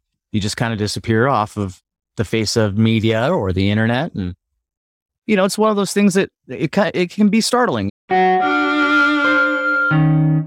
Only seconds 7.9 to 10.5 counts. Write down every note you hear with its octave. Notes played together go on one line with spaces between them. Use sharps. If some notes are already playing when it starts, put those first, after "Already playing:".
F#3 F#4
D4 F6
C5
D#3 C#4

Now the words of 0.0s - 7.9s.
you just kind of disappear off of the face of media or the internet. And you know, it's one of those things that it it can be startling.